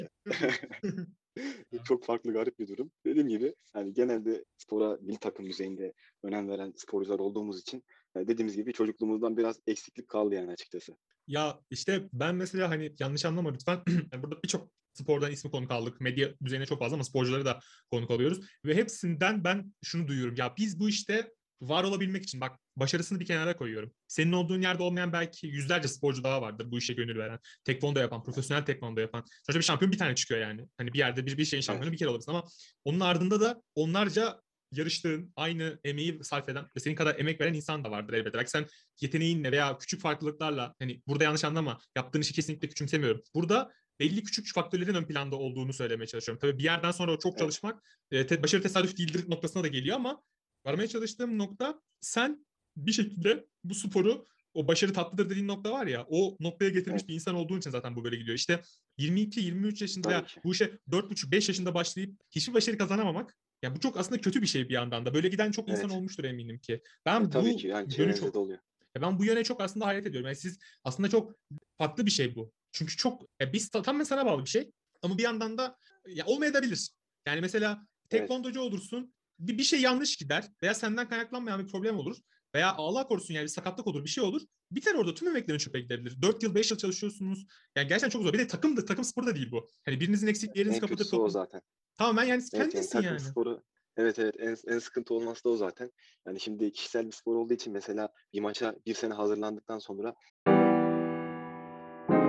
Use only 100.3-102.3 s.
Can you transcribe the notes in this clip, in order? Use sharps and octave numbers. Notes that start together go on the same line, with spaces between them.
E3 G3 B3
D3 F3 G#3 C4 D#4